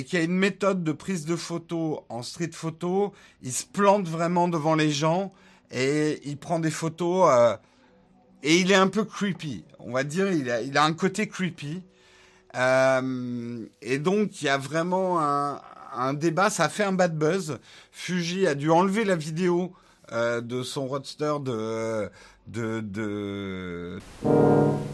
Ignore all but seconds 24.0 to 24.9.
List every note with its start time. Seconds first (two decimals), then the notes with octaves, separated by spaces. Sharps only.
24.24 A1 B2 D3 G#3 B3 A#4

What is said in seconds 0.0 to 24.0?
qui a une méthode de prise de photo en street photo, il se plante vraiment devant les gens et il prend des photos euh, et il est un peu creepy. On va dire, il a, il a un côté creepy. Euh, et donc, il y a vraiment un, un, débat. Ça a fait un bad buzz. Fuji a dû enlever la vidéo euh, de son roadster de de